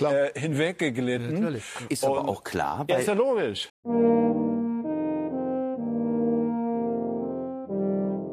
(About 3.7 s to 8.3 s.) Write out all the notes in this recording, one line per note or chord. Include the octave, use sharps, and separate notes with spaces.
G2 D#3 A#3
A#3
F2 C3 D#3 D#4
C4
G2 D#3 A#3
F2 C3 D#3
C4
F2 C3 D#3 G3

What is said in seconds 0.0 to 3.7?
äh, hinweggeglitten. Natürlich. Ist aber Und- auch klar. Ja, weil- ist ja logisch.